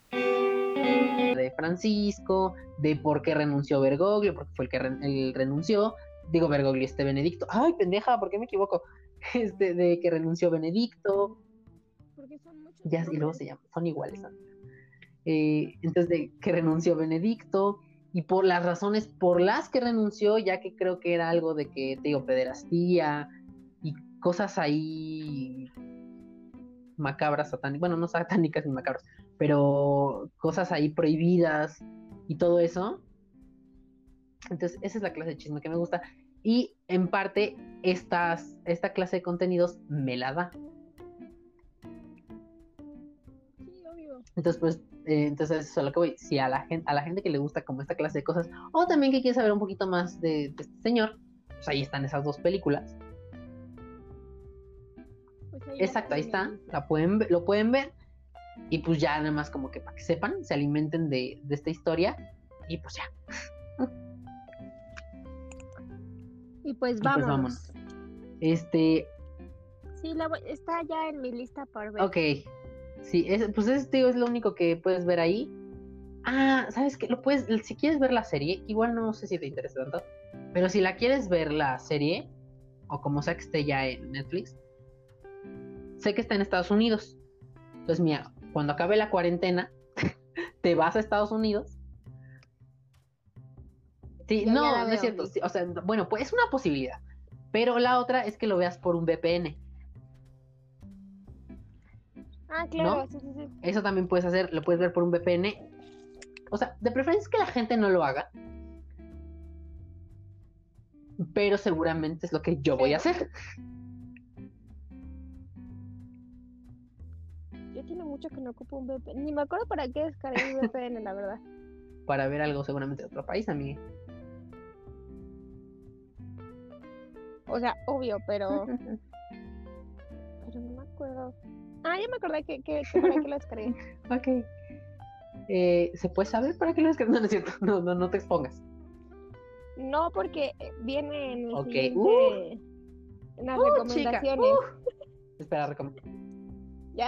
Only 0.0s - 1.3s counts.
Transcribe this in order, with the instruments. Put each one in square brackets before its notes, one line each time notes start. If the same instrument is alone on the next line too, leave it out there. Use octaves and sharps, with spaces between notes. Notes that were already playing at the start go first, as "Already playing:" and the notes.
[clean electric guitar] B3 [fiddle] G4
[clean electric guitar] C#4
[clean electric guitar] B3 [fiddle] G#4
[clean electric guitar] B3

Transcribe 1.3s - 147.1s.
de Francisco, de por qué renunció Bergoglio, porque fue el que él renunció. Digo Bergoglio, este Benedicto. Ay, pendeja, ¿por qué me equivoco? Este, de que renunció Benedicto. Porque son muchos. Ya, y luego se llaman, son iguales. Eh, entonces, de que renunció Benedicto y por las razones por las que renunció, ya que creo que era algo de que, te digo, pederastía y cosas ahí macabras, satánicas, bueno, no satánicas ni macabras, pero cosas ahí prohibidas y todo eso. Entonces, esa es la clase de chisme que me gusta. Y en parte, estas, esta clase de contenidos me la da. Entonces, pues, eh, entonces eso es a lo que voy. Si a la gente, a la gente que le gusta como esta clase de cosas, o también que quiere saber un poquito más de, este señor, pues ahí están esas dos películas. Pues ahí Exacto, ahí está la pueden, lo pueden ver y pues ya nada más como que para que sepan, se alimenten de, de esta historia y pues ya. Y pues Y pues vamos. vámonos. Este, Sí, la voy- está ya en mi lista por ver. ok, sí, es, pues ese tío es lo único que puedes ver ahí. Ah, ¿sabes qué? Lo puedes, si quieres ver la serie, igual no sé si te interesa tanto, pero si la quieres ver la serie, o como sea que esté ya en Netflix, sé que está en Estados Unidos. Entonces, mira, cuando acabe la cuarentena, te vas a Estados Unidos. Sí, no, no es cierto. sí, o sea, bueno, pues es una posibilidad. Pero la otra es que lo veas por un VPN. Ah, claro, ¿No? sí, sí, sí. Eso también puedes hacer, lo puedes ver por un VPN. O sea, de preferencia es que la gente no lo haga. Pero seguramente es lo que yo voy a hacer. Yo tiene mucho que no ocupo un VPN. Ni me acuerdo para qué descargué un VPN, la verdad. Para ver algo seguramente de otro país, a mí. O sea, obvio, pero. Pero no me acuerdo. Ah, ya me acordé que, que, que para qué lo descargué. Ok. Eh, ¿Se puede saber para qué lo descargas? No, no es cierto. No, no, no te expongas. No, porque eh, viene en el Ok, uh. en las Uh, recomendaciones. Espera, recom- Ya